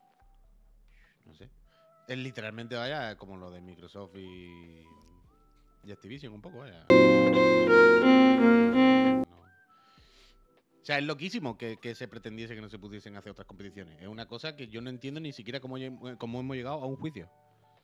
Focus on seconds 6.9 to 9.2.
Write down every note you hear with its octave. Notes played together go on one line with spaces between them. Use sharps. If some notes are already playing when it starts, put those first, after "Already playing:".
Already playing: A#2 F#3 C4 D#4 C5
C5
A#4
C4
A#3
C4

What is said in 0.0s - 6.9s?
No sé. Es literalmente, vaya, como lo de Microsoft y, y Activision, un poco, vaya.